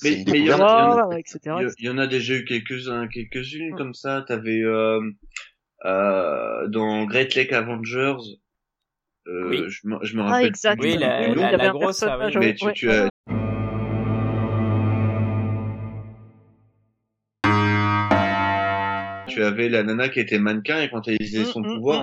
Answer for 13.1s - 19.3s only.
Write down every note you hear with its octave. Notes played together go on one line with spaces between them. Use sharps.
G#1 A2
G#2
G2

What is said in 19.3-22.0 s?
tu avais la nana qui était mannequin et quand elle utilisait son Mm, mm, pouvoir,